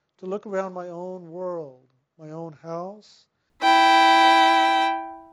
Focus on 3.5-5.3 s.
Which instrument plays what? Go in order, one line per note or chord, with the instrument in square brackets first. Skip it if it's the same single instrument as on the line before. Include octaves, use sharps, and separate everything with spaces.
[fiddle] E4 G5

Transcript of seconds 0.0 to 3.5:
to look around my own world, my own house,